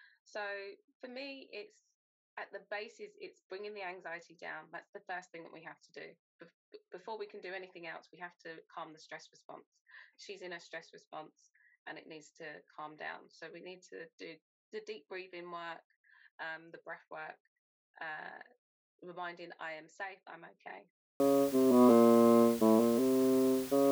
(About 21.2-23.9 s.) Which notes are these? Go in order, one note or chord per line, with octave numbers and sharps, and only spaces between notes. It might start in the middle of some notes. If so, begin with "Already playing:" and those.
Already playing: C#3
C3
B2
A#2
A2
A#2
C3
C#3